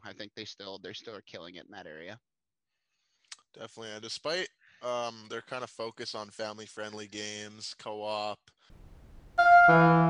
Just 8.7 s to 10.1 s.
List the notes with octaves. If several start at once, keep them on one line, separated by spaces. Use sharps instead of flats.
F5
E3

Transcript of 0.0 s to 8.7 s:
I think they still they're still killing it in that area. Definitely and despite um, their kind of focus on family friendly games, co op,